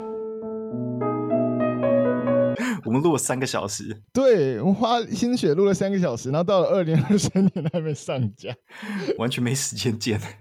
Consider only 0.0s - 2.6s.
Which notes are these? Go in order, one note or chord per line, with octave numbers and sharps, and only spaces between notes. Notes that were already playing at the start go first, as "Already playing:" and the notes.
Already playing: A3 A4
A3
A3
B2
D#4 G#4
B2 E5
B2 D#5
C#5
B2
B4
B2
C#5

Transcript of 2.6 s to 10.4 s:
我们录了三个小时，对，我们花心血录了三个小时，然后到了二零二三年还没上架，完全没时间剪，